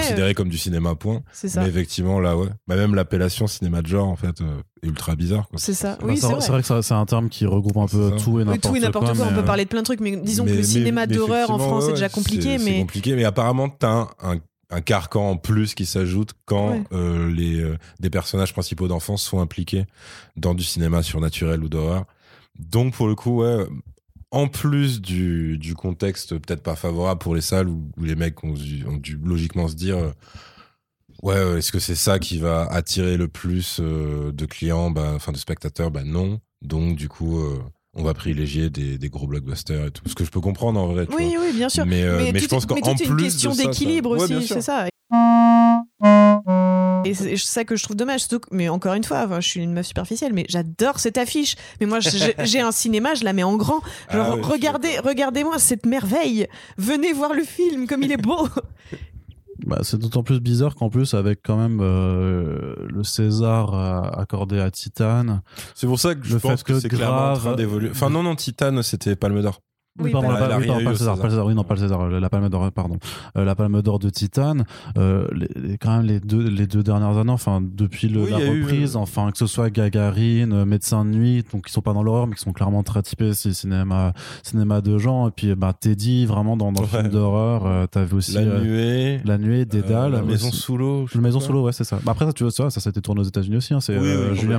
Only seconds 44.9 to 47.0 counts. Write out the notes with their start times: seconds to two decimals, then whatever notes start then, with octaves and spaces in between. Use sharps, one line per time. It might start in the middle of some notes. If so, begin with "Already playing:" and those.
45.12 A#3
46.03 G#3
46.47 F#3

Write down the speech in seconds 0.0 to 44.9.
considéré comme du cinéma point. C'est ça. Mais effectivement là ouais, bah, même l'appellation cinéma de genre en fait euh, est ultra bizarre. Quoi. C'est ça. Bah, Oui, c'est c'est vrai, vrai. que c'est un terme qui regroupe un peu C'est ça. tout et Oui, n'importe tout et n'importe quoi, on peut euh, parler de plein de trucs, mais disons que le cinéma d'horreur en France, c'est ouais, déjà c'est- compliqué, c'est mais compliqué, mais apparemment, t'as un, un, carcan en plus qui s'ajoute quand Ouais. euh, les euh, des personnages principaux d'enfance sont impliqués dans du cinéma surnaturel ou d'horreur. Donc, pour le coup, ouais, en plus du, du contexte peut-être pas favorable pour les salles où, où les mecs ont, dû- ont dû logiquement se dire. euh, Ouais, est-ce que c'est ça qui va attirer le plus de clients, bah, enfin de spectateurs? Bah non. Donc du coup, on va privilégier des, des gros blockbusters et tout. Ce que je peux comprendre en vrai. tu oui, oui, bien sûr. mais, euh, mais, tout je pense qu'en plus une question d'équilibre aussi, c'est ça.